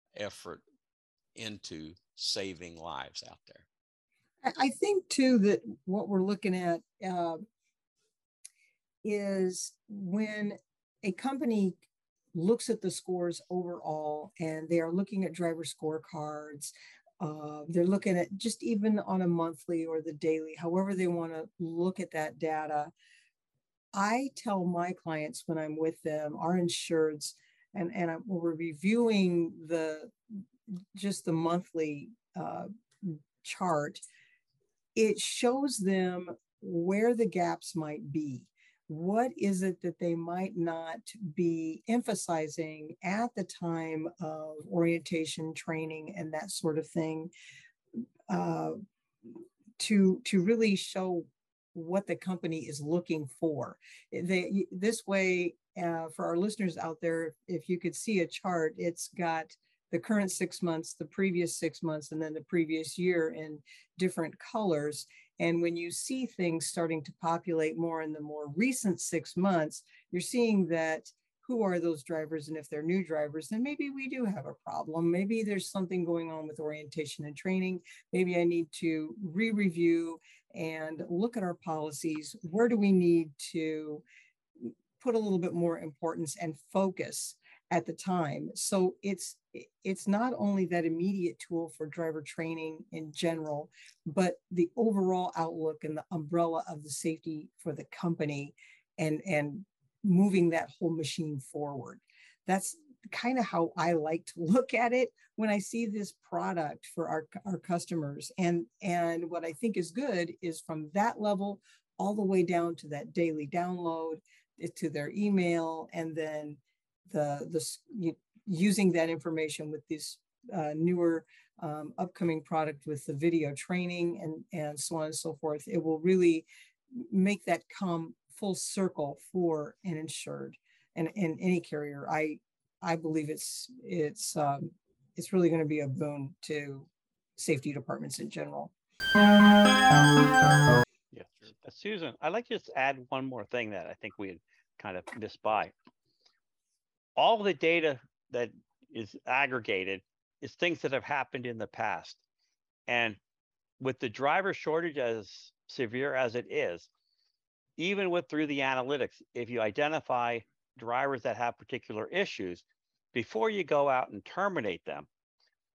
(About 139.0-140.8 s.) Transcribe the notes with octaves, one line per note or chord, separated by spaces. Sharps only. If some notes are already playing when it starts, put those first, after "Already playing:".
Already playing: G6
G#3
G#3
C4 G#6
G#6
D3 G6
G#6
C4
G6
D3
G#6
B2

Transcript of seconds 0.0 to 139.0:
effort into saving lives out there. I think too that what we're looking at uh, is when a company looks at the scores overall and they are looking at driver scorecards. Uh, they're looking at just even on a monthly or the daily, however they want to look at that data. I tell my clients when I'm with them, our insureds, and, and I'm, we're reviewing the just the monthly uh, chart, it shows them where the gaps might be. What is it that they might not be emphasizing at the time of orientation training and that sort of thing uh, to, to really show what the company is looking for. They, this way, uh, for our listeners out there, if you could see a chart, it's got the current six months, the previous six months, and then the previous year in different colors. And when you see things starting to populate more in the more recent six months, you're seeing that who are those drivers and if they're new drivers then maybe we do have a problem. Maybe there's something going on with orientation and training. Maybe i need to re-review and look at our policies. Where do we need to put a little bit more importance and focus at the time? So it's it's not only that immediate tool for driver training in general but the overall outlook and the umbrella of the safety for the company and and moving that whole machine forward. That's kind of how I like to look at it when I see this product for our, our customers. And, and what I think is good is from that level all the way down to that daily download eh, to their email and then the, the using that information with this uh, newer um, upcoming product with the video training and, and so on and so forth. It will really make that come full circle for an insured and, and any carrier. I I believe it's it's um, it's really going to be a boon to safety departments in general.